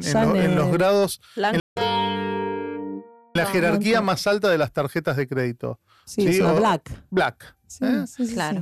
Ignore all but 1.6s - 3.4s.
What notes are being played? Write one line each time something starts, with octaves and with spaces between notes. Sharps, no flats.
G2 A#3 A4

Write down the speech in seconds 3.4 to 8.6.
la jerarquía más alta de las tarjetas de crédito. Sí, o- black. Black. Sí, ¿eh? sí, sí, Claro.